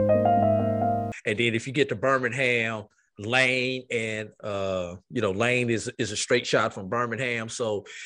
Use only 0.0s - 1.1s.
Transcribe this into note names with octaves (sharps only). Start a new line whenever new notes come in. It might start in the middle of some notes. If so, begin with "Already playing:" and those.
Already playing: G#2 C5
D#5
A#3
F5
G#2
E5
A#3 E5
A#3 F5